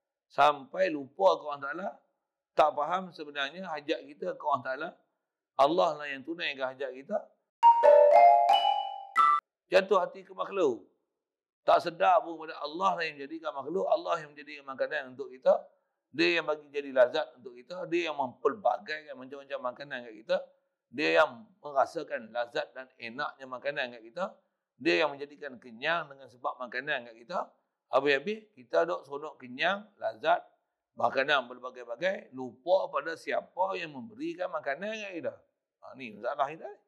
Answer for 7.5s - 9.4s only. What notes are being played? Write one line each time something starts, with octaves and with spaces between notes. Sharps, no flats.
A#5
B4 D5 D#5 A5
E5 F5 G#5
G5 G#5 F#7
D6 E6 B6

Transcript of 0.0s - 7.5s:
sampai lupa ke orang Ta'ala. Tak faham sebenarnya hajat kita ke orang Ta'ala. Allah lah yang tunaikan hajat kita